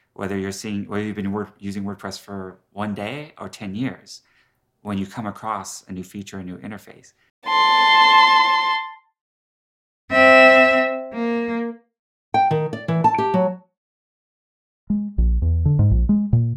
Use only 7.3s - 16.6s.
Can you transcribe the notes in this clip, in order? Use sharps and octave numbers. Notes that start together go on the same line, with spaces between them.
A5 C6
C4 E5
A#3
G5
D#3
D5
E3
A5
G4
F#3
G#3
A#1
E2
D3
G#2
A#1
G#3
A#2